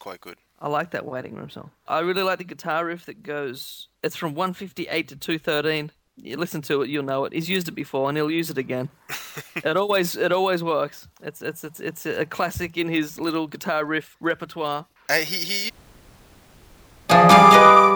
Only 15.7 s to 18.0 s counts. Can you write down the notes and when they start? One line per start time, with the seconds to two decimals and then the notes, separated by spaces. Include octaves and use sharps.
17.09 F3 G#4 D5
17.29 G3 G#4 F5 D6
17.51 B4 D#5 F5